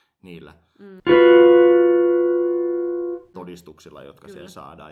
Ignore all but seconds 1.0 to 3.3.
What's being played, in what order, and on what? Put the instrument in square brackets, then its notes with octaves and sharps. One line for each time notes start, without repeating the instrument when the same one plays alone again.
[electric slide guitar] F4 F#4 B4